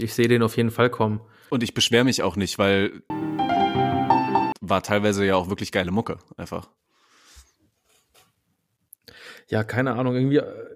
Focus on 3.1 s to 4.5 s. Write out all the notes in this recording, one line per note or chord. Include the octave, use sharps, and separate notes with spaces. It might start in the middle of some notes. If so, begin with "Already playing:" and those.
Already playing: A#2 D#3 G3 A5
D#3
C4 G5
F5
G3 G5
C3
C3
C4 A5
G3
A5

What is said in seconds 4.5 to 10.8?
war teilweise ja auch wirklich geile Mucke, einfach. Ja, keine Ahnung, irgendwie,